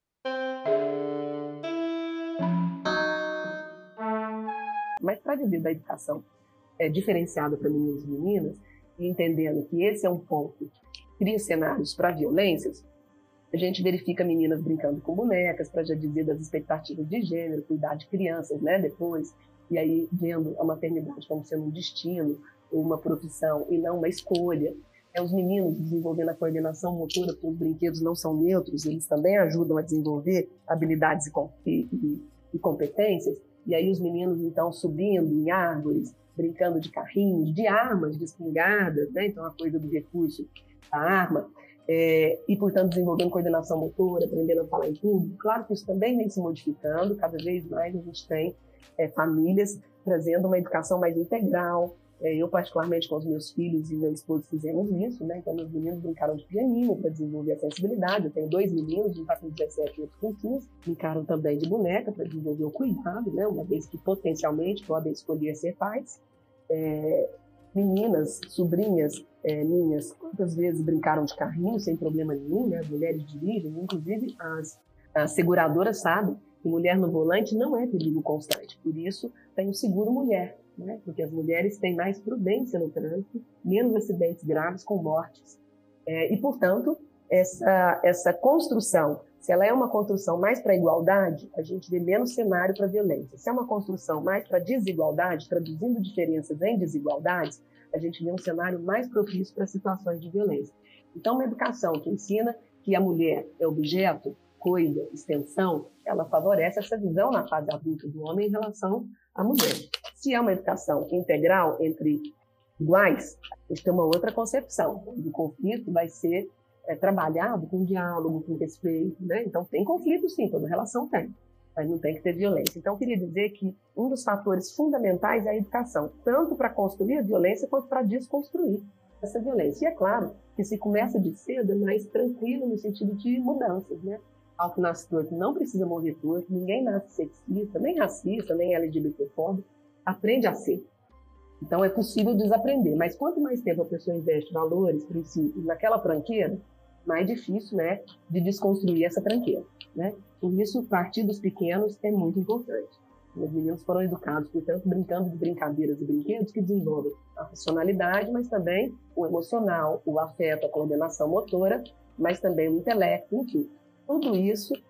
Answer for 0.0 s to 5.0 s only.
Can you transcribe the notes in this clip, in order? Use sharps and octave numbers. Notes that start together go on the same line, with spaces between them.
C4
D3 G#4 E5
E4
F3 C#4 B5
F#3 D#4
A3
G#5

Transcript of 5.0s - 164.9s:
Mas para dizer da educação é, diferenciada para meninos e meninas, e entendendo que esse é um ponto que cria cenários para violências, a gente verifica meninas brincando com bonecas, para já dizer das expectativas de gênero, cuidar de crianças, né, depois, e aí vendo a maternidade como sendo um destino, uma profissão e não uma escolha é os meninos desenvolvendo a coordenação motora, porque os brinquedos não são neutros, eles também ajudam a desenvolver habilidades e, e, e competências. E aí os meninos, então, subindo em árvores, brincando de carrinhos, de armas, de espingardas, né? Então, a coisa do recurso da arma. É, e, portanto, desenvolvendo coordenação motora, aprendendo a falar em público. Claro que isso também vem se modificando, cada vez mais a gente tem é, famílias trazendo uma educação mais integral, eu, particularmente, com os meus filhos e meu esposo, fizemos isso, né? Então, meus meninos brincaram de pianinho para desenvolver a sensibilidade. Eu tenho dois meninos, um está com 17 e outro com 15. Brincaram também de boneca para desenvolver o cuidado, né? Uma vez que potencialmente podem escolher ser pais. É, meninas, sobrinhas é, minhas, quantas vezes brincaram de carrinho sem problema nenhum, né? As mulheres dirigem, inclusive as, as seguradoras sabem que mulher no volante não é perigo constante. Por isso, tem o seguro mulher né? porque as mulheres têm mais prudência no trânsito, menos acidentes graves com mortes. É, e, portanto, essa, essa construção, se ela é uma construção mais para a igualdade, a gente vê menos cenário para violência. Se é uma construção mais para desigualdade, traduzindo diferenças em desigualdades, a gente vê um cenário mais propício para situações de violência. Então, uma educação que ensina que a mulher é objeto, coisa, extensão, ela favorece essa visão na fase adulta do homem em relação à mulher. Se é uma educação integral entre iguais, a gente tem uma outra concepção. O conflito vai ser é, trabalhado com diálogo, com respeito. Né? Então, tem conflito sim, toda relação tem, mas não tem que ter violência. Então, eu queria dizer que um dos fatores fundamentais é a educação, tanto para construir a violência quanto para desconstruir essa violência. E é claro que se começa de cedo é mais tranquilo no sentido de mudanças, né? Nasce torto não precisa morrer torto, ninguém nasce sexista, nem racista, nem LGBTfóbico aprende a ser. Então é possível desaprender, mas quanto mais tempo a pessoa investe valores, princípios naquela tranqueira, mais difícil, né, de desconstruir essa tranqueira, né? Por isso, partir dos pequenos é muito importante. Os meninos foram educados, portanto, brincando de brincadeiras e brinquedos que desenvolvem a funcionalidade, mas também o emocional, o afeto, a coordenação motora, mas também o intelecto, enfim. Tudo isso